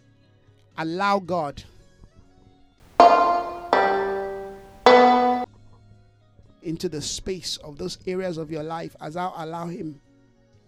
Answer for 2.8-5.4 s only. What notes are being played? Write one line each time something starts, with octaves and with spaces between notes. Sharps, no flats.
F4
G3
B3